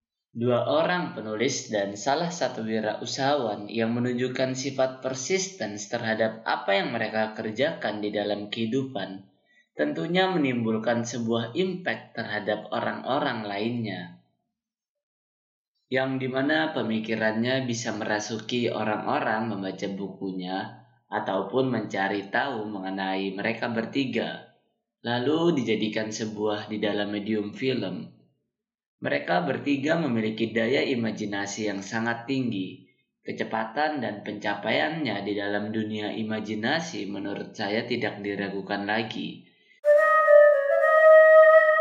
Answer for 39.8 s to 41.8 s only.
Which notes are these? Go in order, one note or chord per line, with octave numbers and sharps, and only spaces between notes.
D5
D#5
D5
C#5
E5
D#5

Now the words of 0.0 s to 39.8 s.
Dua orang penulis dan salah satu wirausahawan yang menunjukkan sifat persisten terhadap apa yang mereka kerjakan di dalam kehidupan tentunya menimbulkan sebuah impact terhadap orang-orang lainnya. Yang di mana pemikirannya bisa merasuki orang-orang membaca bukunya ataupun mencari tahu mengenai mereka bertiga, lalu dijadikan sebuah di dalam medium film mereka bertiga memiliki daya imajinasi yang sangat tinggi. Kecepatan dan pencapaiannya di dalam dunia imajinasi menurut saya tidak diragukan lagi.